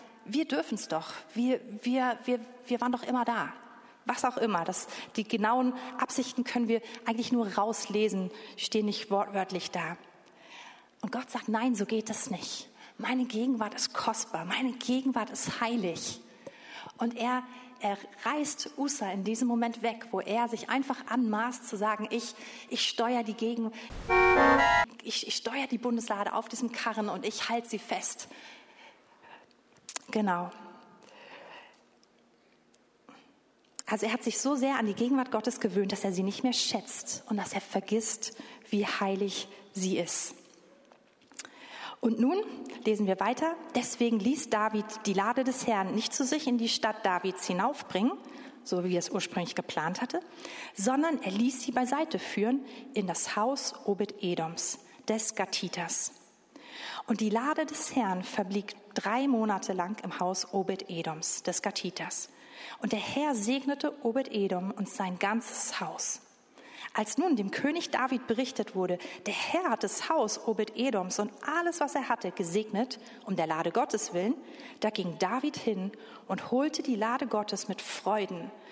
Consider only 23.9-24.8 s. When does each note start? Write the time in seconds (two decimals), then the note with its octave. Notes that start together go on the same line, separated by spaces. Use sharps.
24.09 F#4 A#4 G5
24.36 B3 C#4 A#4 C5 D#5 A5
24.58 E5 F5 G#5 A#5 B5 F6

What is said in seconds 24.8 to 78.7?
ich, ich steuere die Bundeslade auf diesem Karren und ich halte sie fest. Genau. Also er hat sich so sehr an die Gegenwart Gottes gewöhnt, dass er sie nicht mehr schätzt und dass er vergisst, wie heilig sie ist. Und nun lesen wir weiter. Deswegen ließ David die Lade des Herrn nicht zu sich in die Stadt Davids hinaufbringen, so wie er es ursprünglich geplant hatte, sondern er ließ sie beiseite führen in das Haus Obed-Edoms, des Gatiters. Und die Lade des Herrn verblieb drei Monate lang im Haus Obed-Edoms, des Gatiters. Und der Herr segnete Obed-Edom und sein ganzes Haus. Als nun dem König David berichtet wurde, der Herr hat das Haus Obed-Edoms und alles, was er hatte, gesegnet, um der Lade Gottes willen, da ging David hin und holte die Lade Gottes mit Freuden